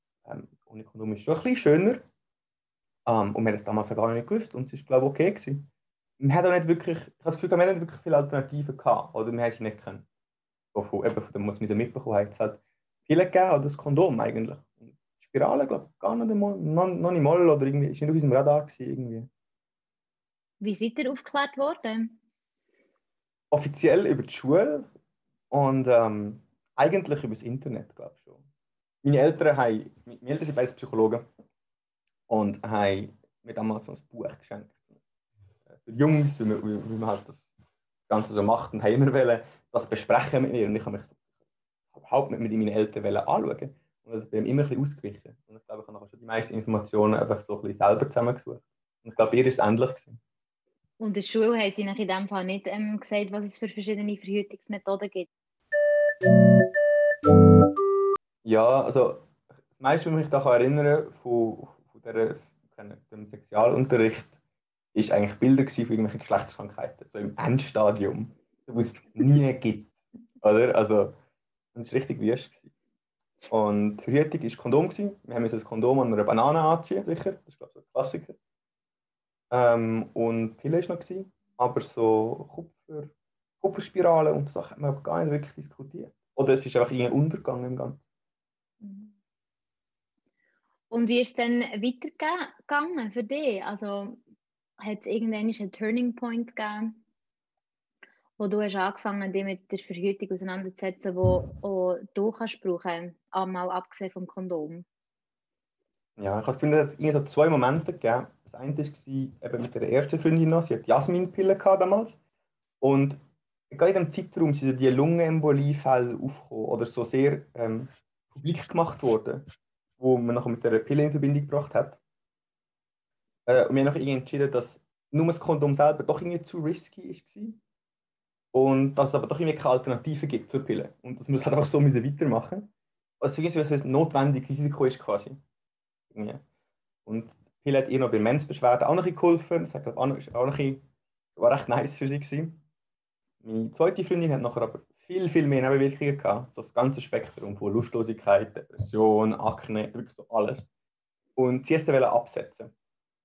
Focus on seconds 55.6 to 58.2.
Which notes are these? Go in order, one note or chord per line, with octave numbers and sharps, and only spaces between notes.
D5
B2 F#3 A3 D5
D5
G2 E3 G3 B3 A4
G4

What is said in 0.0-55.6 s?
ähm, ohne Kondom ist schon ein bisschen schöner. Ähm, und wir haben das damals auch gar nicht gewusst und es war, glaube ich, okay gewesen. Wir haben auch nicht wirklich, ich habe das Gefühl, wir haben nicht wirklich viele Alternativen gehabt, oder wir haben sie nicht können. Von, eben von dem, was wir so mitbekommen haben, es hat viele gegeben, oder das Kondom eigentlich. Spirale, glaube ich, gar nicht einmal, noch, noch nicht mal, oder irgendwie, ist nicht auf unserem Radar gewesen, irgendwie. Wie seid ihr aufgeklärt worden? Offiziell über die Schule und ähm, eigentlich über das Internet, glaube ich schon meine Eltern haben, meine Eltern sind beide Psychologen und haben mir damals so ein Buch geschenkt. Für Jungs, wie man, wie man halt das Ganze so macht und haben immer wollen, das besprechen mit mir und ich habe mich so überhaupt nicht mit meinen Eltern anschauen und das bin immer ein bisschen ausgewichen und ich glaube, ich habe nachher schon die meisten Informationen einfach so ein bisschen selber zusammengesucht und ich glaube, ihr ist es ähnlich gewesen. Und in der Schule haben sie in dem Fall nicht ähm, gesagt, was es für verschiedene Verhütungsmethoden gibt?